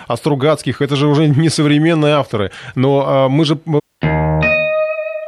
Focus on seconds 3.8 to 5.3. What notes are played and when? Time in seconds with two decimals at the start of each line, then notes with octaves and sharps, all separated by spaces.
4.03 D#2
4.43 D#5